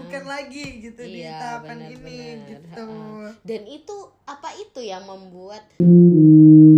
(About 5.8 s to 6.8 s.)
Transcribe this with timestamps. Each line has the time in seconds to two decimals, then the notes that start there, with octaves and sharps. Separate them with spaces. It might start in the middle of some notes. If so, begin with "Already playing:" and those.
Already playing: F3
6.11 D#3